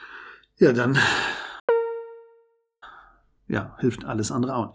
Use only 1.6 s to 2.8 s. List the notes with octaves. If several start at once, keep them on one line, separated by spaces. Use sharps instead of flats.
A#4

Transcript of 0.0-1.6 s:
ja, dann